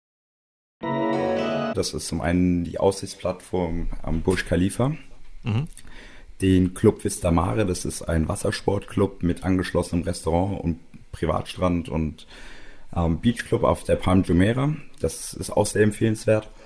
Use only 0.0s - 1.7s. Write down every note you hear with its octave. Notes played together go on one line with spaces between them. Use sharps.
C#3 A#3 E4 B4 A#5
F2 F#4 C#5
D3 G#3 D#5 E5 F#6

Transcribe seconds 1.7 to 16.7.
Das ist zum einen die Aussichtsplattform am Burj Khalifa. Mhm. Den Club Vista Mare, das ist ein Wassersportclub mit angeschlossenem Restaurant und Privatstrand und ähm, Beachclub auf der Palm Jumeirah. Das ist auch sehr empfehlenswert.